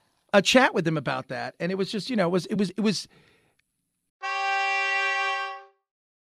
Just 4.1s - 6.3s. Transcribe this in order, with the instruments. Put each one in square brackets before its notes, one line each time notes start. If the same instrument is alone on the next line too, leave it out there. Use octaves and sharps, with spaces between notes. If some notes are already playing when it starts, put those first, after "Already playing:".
[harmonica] G4 C#5 G5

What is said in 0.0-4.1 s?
a chat with them about that, and it was just, you know, it was it was it was